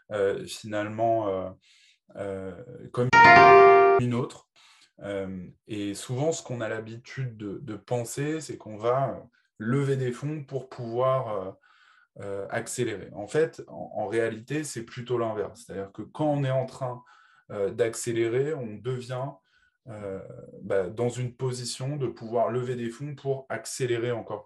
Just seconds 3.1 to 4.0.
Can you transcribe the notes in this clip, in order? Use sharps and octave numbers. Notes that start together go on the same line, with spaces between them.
A#4
F4
G4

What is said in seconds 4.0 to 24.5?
une autre. Et souvent, ce qu'on a l'habitude de, penser, c'est qu'on va lever des fonds pour pouvoir euh, accélérer. En fait, en, réalité, c'est plutôt l'inverse. C'est-à-dire que quand on est en train euh, d'accélérer, on devient euh, bah, dans une position de pouvoir lever des fonds pour accélérer encore